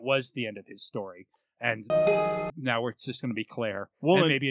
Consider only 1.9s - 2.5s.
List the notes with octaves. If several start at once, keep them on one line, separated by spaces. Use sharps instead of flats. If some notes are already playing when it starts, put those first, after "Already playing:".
Already playing: D#3 F3 F#3 D#5
G#4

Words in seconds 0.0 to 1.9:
was the end of his story. And